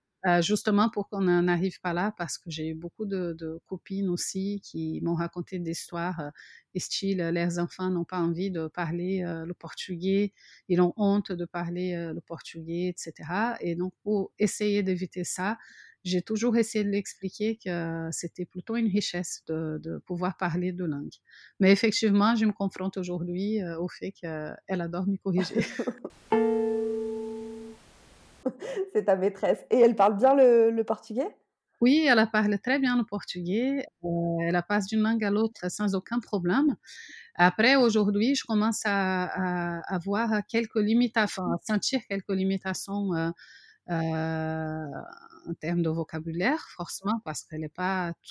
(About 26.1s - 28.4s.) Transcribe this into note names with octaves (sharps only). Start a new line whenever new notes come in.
A#3 A4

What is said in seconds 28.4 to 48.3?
C'est ta maîtresse. Et elle parle bien le, le portugais? Oui, elle parle très bien le portugais. Euh, elle passe d'une langue à l'autre sans aucun problème. Après, aujourd'hui, je commence à, à, voir quelques limitations, à sentir quelques limitations. Euh, euh, en termes de vocabulaire, forcément, parce qu'elle n'est pas,